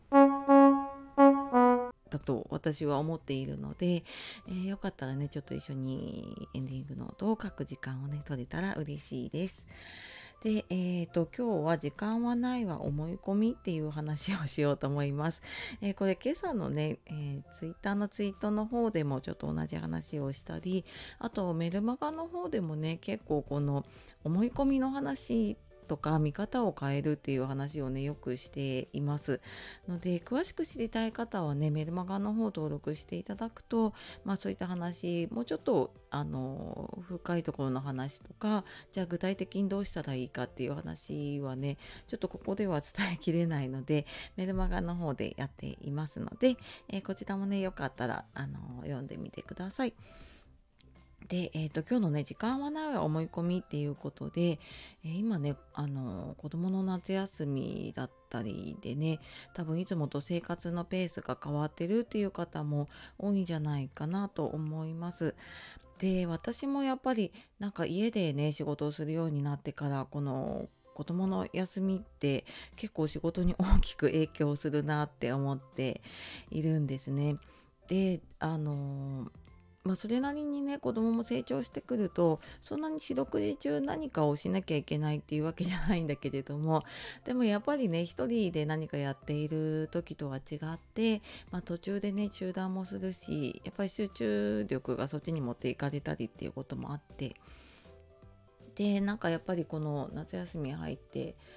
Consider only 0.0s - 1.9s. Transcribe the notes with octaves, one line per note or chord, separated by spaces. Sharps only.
C#4
C#4
C#4
B3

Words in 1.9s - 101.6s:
だと私は思っているので、えーよかったらねちょっと一緒にエンディングノートを書く時間をね取れたら嬉しいです。で、えっ、と、今日は時間はないは思い込みっていう話をしようと思います。えーこれ今朝のね、えーツイッターのツイートの方でもちょっと同じ話をしたり、あとメルマガの方でもね、結構この思い込みの話とか見方を変えるっていう話をねよくしていますので詳しく知りたい方はねメルマガの方登録していただくとまあそういった話もうちょっとあの深いところの話とかじゃあ具体的にどうしたらいいかっていう話はねちょっとここでは伝えきれないのでメルマガの方でやっていますので、えーこちらもねよかったらあの読んでみてください。で、えー、と今日のね時間はない思い込みっていうことで、えー今ねあの子供の夏休みだったりでね多分いつもと生活のペースが変わってるっていう方も多いんじゃないかなと思います。で私もやっぱりなんか家でね仕事をするようになってからこの子供の休みって結構仕事に大きく影響するなって思っているんですね。であのまあ、それなりにね子供も成長してくるとそんなに四六時中何かをしなきゃいけないっていうわけじゃないんだけれどもでもやっぱりね一人で何かやっている時とは違って、まあ、途中でね中断もするしやっぱり集中力がそっちに持っていかれたりっていうこともあってでなんかやっぱりこの夏休み入って、